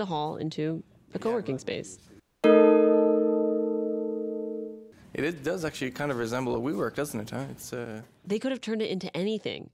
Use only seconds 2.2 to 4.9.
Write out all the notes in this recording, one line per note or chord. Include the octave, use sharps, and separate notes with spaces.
A3 D#4 A4 A#4 D#5